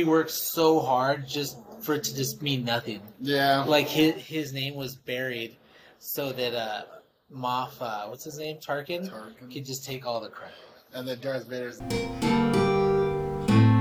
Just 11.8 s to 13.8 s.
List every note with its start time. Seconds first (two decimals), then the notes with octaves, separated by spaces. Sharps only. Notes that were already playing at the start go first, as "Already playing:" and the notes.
Already playing: A#2 C4
11.90 A#4
12.22 G2 D3 G3 A#3 A4
12.53 G4
13.48 A2 A3 C4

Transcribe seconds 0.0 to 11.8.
worked so hard just for it to just mean nothing. Yeah. Like his his name was buried so that uh, Moff, uh, what's his name, Tarkin, Tarkin. could just take all the credit. And then Darth Vader's